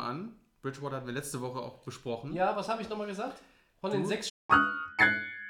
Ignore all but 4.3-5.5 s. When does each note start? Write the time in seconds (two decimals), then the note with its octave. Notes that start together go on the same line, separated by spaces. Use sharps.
4.50 C#6 D#6 F6 F#6
4.99 F#6 G#6 A6 C7 C#7